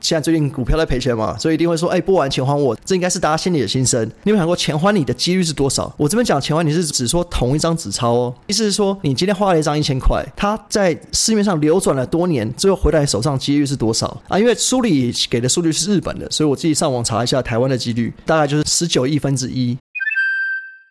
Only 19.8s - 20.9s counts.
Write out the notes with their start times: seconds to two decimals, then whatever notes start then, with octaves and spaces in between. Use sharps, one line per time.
19.95 D#7
20.00 G6
20.05 A6
20.11 E7
20.16 G6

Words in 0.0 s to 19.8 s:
现在最近股票在赔钱嘛，所以一定会说，哎，不玩钱还我。这应该是大家心里的心声。你有想过钱还你的几率是多少？我这边讲钱还你是只说同一张纸钞哦，意思是说你今天花了一张一千块，它在市面上流转了多年，最后回来手上几率是多少啊？因为书里给的数据是日本的，所以我自己上网查一下台湾的几率，大概就是十九亿分之一。